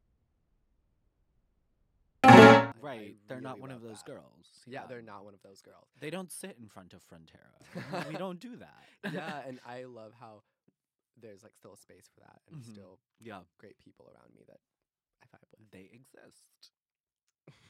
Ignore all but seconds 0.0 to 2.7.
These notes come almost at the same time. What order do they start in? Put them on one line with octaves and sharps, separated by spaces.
C4 A#2 F#3 A3 C#4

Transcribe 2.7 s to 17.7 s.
I- I right. they're not one of those that. girls. Yeah, they're not one of those girls. They don't sit in front of Frontera. we don't do that. yeah, and I love how there's like still a space for that, and Mhm. still yeah, great people around me that I vibe with. they exist.